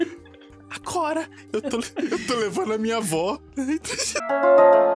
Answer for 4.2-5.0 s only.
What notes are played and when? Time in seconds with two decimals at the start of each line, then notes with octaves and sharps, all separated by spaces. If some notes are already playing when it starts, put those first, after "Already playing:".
Already playing: A#3 E5
4.29 C#4
4.43 F4
4.58 F3 D#5
4.73 A3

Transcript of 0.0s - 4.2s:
Agora eu tô, eu tô levando a minha avó.